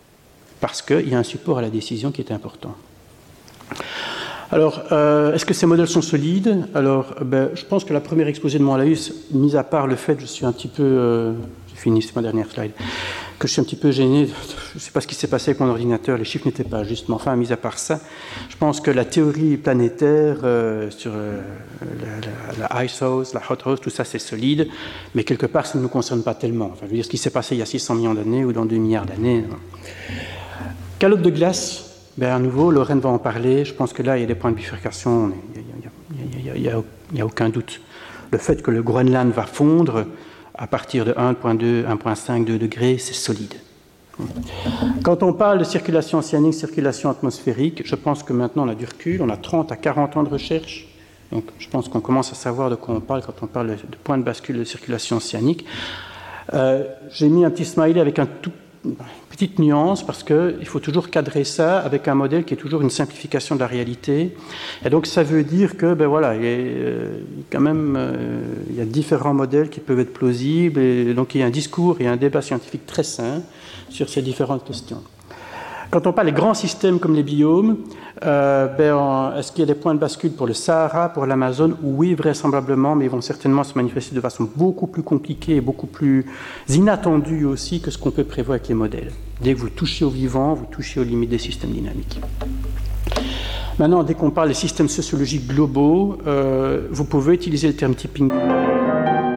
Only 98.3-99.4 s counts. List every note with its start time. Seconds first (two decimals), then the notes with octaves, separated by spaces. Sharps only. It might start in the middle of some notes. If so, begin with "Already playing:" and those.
Already playing: C2 F2 D5
98.43 F2
98.50 C5
98.63 B3 C5
98.85 D#3 D#5
99.06 B2 G5